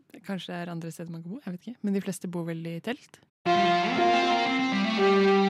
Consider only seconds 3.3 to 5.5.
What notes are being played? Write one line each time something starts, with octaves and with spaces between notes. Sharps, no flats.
F3 F4
G3
F3
C4
A#3 F4
C4
A#3
C4
C4
G3
A3
G3 G4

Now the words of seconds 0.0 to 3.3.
kanskje det er andre steder man kan bo, jeg vet ikke. Men de fleste bor vel i telt.